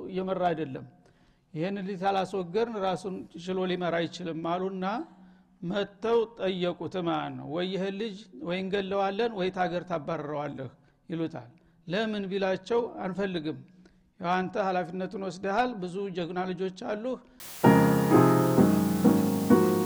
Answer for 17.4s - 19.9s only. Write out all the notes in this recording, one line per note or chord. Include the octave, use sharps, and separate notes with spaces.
F2 C#3 G#3 A#4
C3 F3 C4 D#4 G#4
F#2 D#3 G#3
G#2 D#3 F#3 A#3 C#4
G#2 F3 A#3 F#4